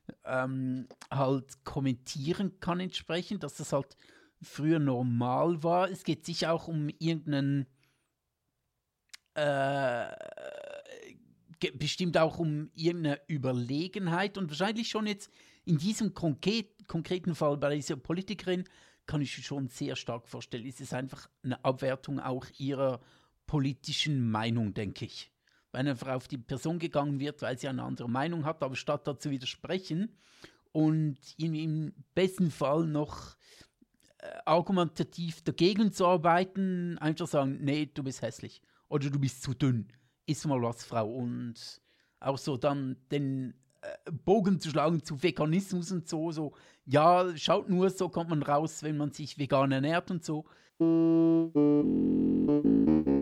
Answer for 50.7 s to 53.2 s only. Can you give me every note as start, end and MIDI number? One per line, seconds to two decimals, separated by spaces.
50.81 51.42 52
51.55 51.78 50
51.82 52.46 29
52.47 52.58 50
52.64 52.82 33
52.86 52.99 39
53.06 53.18 37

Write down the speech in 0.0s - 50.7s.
ähm, halt kommentieren kann entsprechend, dass das halt früher normal war. Es geht sicher auch um irgendeinen äh, bestimmt auch um irgendeine Überlegenheit und wahrscheinlich schon jetzt in diesem konkret, konkreten Fall bei dieser Politikerin kann ich schon sehr stark vorstellen, ist es einfach eine Abwertung auch ihrer politischen Meinung, denke ich. Wenn einfach auf die Person gegangen wird, weil sie eine andere Meinung hat, aber statt dazu widersprechen und im besten Fall noch äh, argumentativ dagegen zu arbeiten, einfach sagen, nee, du bist hässlich oder du bist zu dünn, ist mal was, Frau. Und auch so dann den Bogen zu schlagen zu Veganismus und so, so, ja, schaut nur, so kommt man raus, wenn man sich vegan ernährt und so.